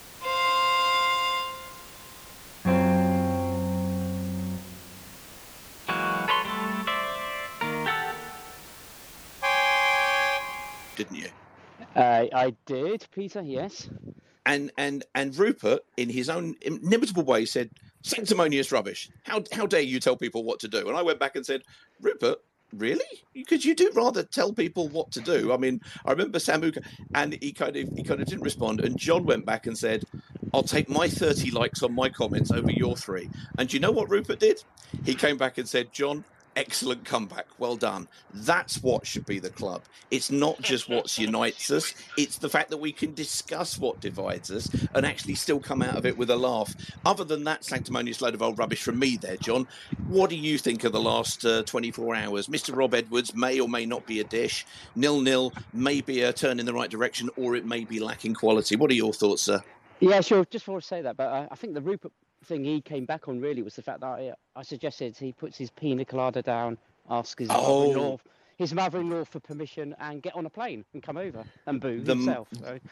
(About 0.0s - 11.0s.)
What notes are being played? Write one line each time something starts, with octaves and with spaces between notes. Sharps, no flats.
C5 F5
F#2 F#3 C4 F4
E3 F#3 G#3 A#3 F#4
A4 B4 C#5 E5 C6
G3 A3 A4
C5 D5 E5
D#3 A#3 A#4
G4 A4 F#5 A5 E6
C#5 G5 G#5 C6 D6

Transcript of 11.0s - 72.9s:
didn't you? Uh, I did, Peter. Yes. and and and Rupert, in his own inimitable way, said, "Sanctimonious rubbish. How how dare you tell people what to do?" And I went back and said, "Rupert." Really? Because you do rather tell people what to do. I mean, I remember Samuka, and he kind of he kind of didn't respond. And John went back and said, "I'll take my thirty likes on my comments over your three. And you know what Rupert did? He came back and said, "John, excellent comeback. Well done. That's what should be the club. It's not just what unites us, it's the fact that we can discuss what divides us and actually still come out of it with a laugh. Other than that sanctimonious load of old rubbish from me there, John, what do you think of the last uh, 24 hours? Mr. Rob Edwards may or may not be a dish. Nil nil may be a turn in the right direction or it may be lacking quality. What are your thoughts, sir? Yeah, sure. Just want to say that, but I think the Rupert thing he came back on really was the fact that I, I suggested he puts his pina colada down, asks his Oh. mother-in-law his mother-in-law for permission and get on a plane and come over and boo The- himself. So.